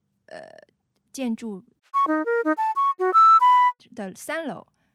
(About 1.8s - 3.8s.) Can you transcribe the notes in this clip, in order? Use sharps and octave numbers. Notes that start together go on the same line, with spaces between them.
C#6
D#4
A#4
D#4
A5
C#6
F#4
E6
B5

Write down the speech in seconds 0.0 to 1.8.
呃建筑